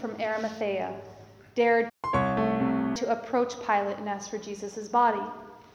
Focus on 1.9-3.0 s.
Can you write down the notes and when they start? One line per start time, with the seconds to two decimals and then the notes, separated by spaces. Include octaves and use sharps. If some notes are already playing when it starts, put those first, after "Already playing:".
2.04 C6
2.13 C2 C#5 C#6
2.37 A3
2.60 C3